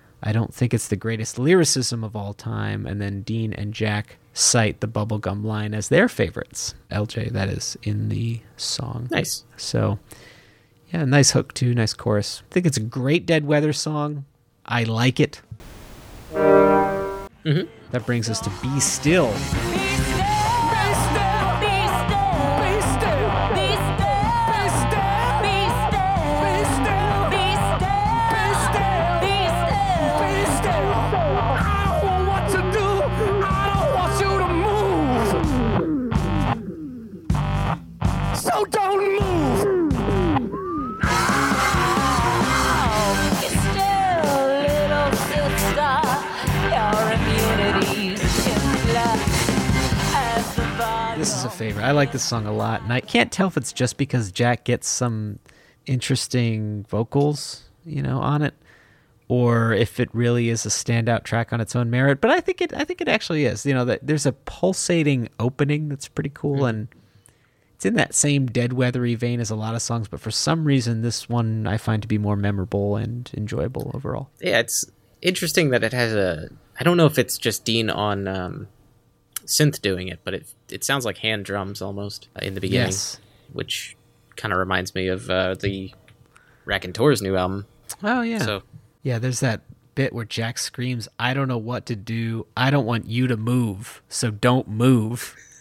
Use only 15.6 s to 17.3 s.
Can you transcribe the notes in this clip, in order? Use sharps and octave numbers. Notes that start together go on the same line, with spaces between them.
G2 D#3 G3